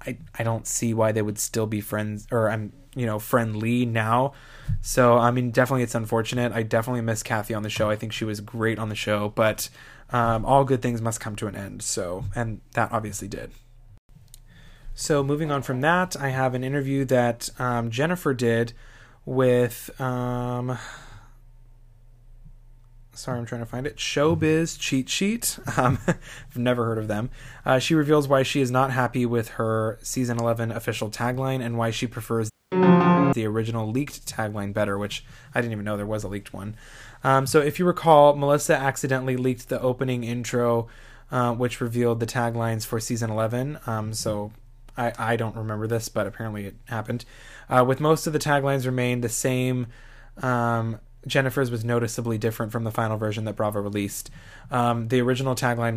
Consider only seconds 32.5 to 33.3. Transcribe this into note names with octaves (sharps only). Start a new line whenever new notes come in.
F#3
F3
F3
C#3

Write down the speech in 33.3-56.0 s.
the original leaked tagline better, which I didn't even know there was a leaked one. Um, so, if you recall, Melissa accidentally leaked the opening intro, uh, which revealed the taglines for season 11. Um, so, I, I don't remember this, but apparently it happened. Uh, with most of the taglines remain the same. Um, Jennifer's was noticeably different from the final version that Bravo released. Um, the original tagline